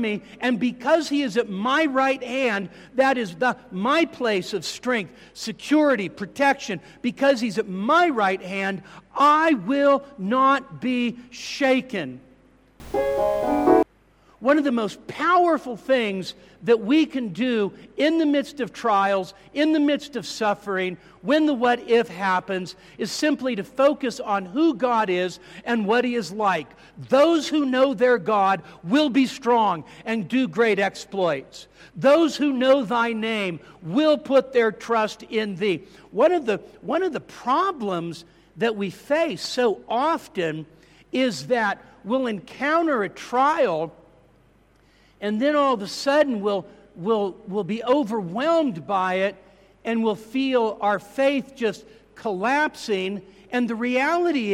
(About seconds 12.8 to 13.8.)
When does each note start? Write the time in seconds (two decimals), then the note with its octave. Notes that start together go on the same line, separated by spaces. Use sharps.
12.94 G#4 C#5
13.17 G#3
13.43 B3 D4
13.67 E4 F#4 A4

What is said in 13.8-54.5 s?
One of the most powerful things that we can do in the midst of trials, in the midst of suffering, when the what if happens, is simply to focus on who God is and what He is like. Those who know their God will be strong and do great exploits. Those who know thy name will put their trust in thee. One of the, one of the problems that we face so often is that we'll encounter a trial and then all of a sudden we'll, we'll, we'll be overwhelmed by it and we'll feel our faith just collapsing and the reality